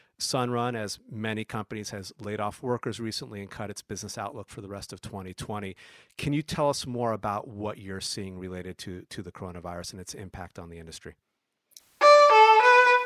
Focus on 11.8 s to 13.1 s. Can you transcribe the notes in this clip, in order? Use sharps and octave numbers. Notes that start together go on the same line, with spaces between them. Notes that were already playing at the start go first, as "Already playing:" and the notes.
D5
A4
B4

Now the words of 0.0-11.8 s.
Sunrun, as many companies, has laid off workers recently and cut its business outlook for the rest of 2020. Can you tell us more about what you're seeing related to, to the coronavirus and its impact on the industry?